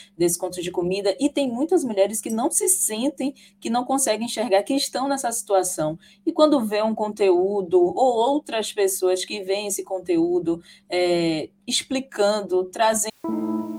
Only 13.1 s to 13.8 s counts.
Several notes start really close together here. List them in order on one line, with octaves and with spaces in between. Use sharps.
E4 A3 D#4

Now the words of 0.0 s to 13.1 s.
descontos de comida, e tem muitas mulheres que não se sentem, que não conseguem enxergar, que estão nessa situação. E quando vê um conteúdo, ou outras pessoas que veem esse conteúdo é, explicando, trazendo